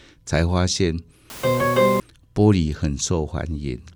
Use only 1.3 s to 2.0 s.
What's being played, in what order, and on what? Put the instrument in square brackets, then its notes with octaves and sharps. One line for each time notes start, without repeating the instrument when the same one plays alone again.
[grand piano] B2 [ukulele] C5
[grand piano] B2 [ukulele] C#5
[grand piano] G3 [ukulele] C5